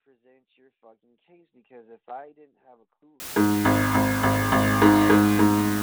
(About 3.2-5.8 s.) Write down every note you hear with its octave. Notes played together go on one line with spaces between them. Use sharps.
G#2
G#1
G#1
G#1
G#1
G#2
G#2
G#2